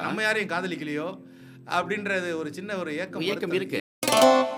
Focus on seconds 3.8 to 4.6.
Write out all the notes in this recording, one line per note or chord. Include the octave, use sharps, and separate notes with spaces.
A3 C4 D4 D#4 F#4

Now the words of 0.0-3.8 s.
நம்ம யாரையும் காதலிக்கலையோ அப்படின்றது ஒரு சின்ன ஒரு ஏக்கம் வருத்தம். இருக்கு.